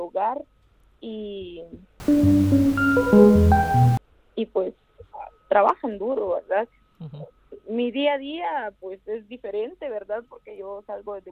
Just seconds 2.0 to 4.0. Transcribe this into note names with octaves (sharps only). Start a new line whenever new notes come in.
D4
G2
C#4
F6
B4
G#3
E2
G5
B2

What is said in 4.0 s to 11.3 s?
y pues trabajan duro, ¿verdad? Mi día a día pues es diferente, ¿verdad? Porque yo salgo desde